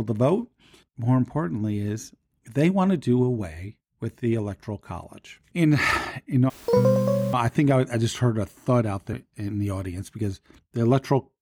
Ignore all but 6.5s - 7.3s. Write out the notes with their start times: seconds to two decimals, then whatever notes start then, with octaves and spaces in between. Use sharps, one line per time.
6.68 A#4
6.73 G3 B4
6.77 B2
6.85 C5
6.96 C5
7.07 C#5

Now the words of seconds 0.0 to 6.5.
to vote. More importantly, is they want to do away with the electoral college. And you know,